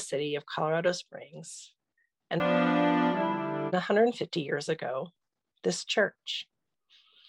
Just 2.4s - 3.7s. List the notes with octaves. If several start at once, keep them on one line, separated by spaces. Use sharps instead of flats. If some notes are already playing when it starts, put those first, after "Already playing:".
Already playing: F3 B3 D4
D3 G3 D4 E4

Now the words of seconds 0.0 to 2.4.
city of Colorado Springs. And